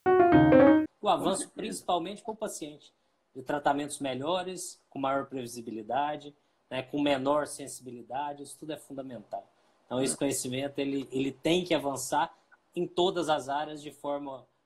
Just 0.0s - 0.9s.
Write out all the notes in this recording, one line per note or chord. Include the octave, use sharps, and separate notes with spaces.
F#4
F4
D#2 C#3 D#4
C4
C#4
D#4